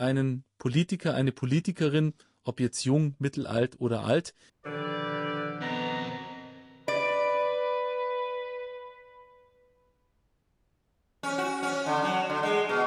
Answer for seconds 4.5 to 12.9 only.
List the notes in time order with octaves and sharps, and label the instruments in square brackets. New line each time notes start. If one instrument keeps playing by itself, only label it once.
[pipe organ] B2 D#3 F3 [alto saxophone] D3 [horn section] G4 B4 D5
[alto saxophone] B3 [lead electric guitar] C4 D#5 [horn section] A#5
[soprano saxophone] B4 [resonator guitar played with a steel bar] D5
[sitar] C#4
F#4
C#4
D3
F#3
D3
G#3
B2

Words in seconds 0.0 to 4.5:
einen Politiker, eine Politikerin, ob jetzt jung, mittelalt oder alt,